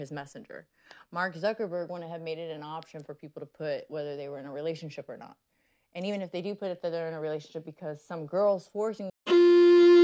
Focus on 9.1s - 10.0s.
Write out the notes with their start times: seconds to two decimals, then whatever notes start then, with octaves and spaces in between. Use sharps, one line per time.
9.28 F4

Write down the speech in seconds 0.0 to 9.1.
his messenger. Mark Zuckerberg to have made it an option for people to put whether they were in a relationship or not. And even if they do put it that they're in a relationship because some girls forcing